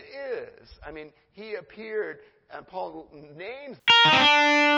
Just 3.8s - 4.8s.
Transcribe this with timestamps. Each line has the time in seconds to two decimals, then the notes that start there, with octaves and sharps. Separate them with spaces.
3.90 A#4
4.05 D#4
4.13 C4
4.20 D4